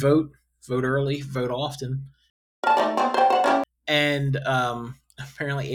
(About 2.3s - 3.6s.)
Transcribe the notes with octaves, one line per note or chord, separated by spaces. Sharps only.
A#4 A5
A3 D#4 D5
B3 C4
C5 G5
C5 F#5
C#4 E4 G4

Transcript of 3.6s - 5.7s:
And um, apparently,